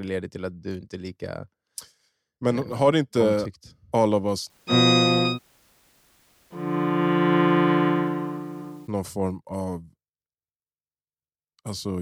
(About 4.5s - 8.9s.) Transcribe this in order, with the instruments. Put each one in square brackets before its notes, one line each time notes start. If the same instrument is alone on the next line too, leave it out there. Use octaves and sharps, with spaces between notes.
[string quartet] B2 [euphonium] F3 [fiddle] D#6
[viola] D3 F3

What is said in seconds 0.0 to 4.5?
det leder till att du inte är lika Men Eh, har inte omtyckt. all of us